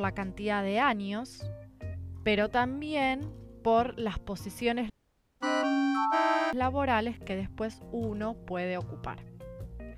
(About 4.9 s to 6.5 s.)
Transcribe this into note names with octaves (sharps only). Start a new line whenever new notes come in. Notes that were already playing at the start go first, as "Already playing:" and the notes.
C4 D4 D#5 B5 F#6
C#4 G5
A5 C#6 E6
D#4 E4 G5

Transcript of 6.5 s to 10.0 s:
laborales que después uno puede ocupar.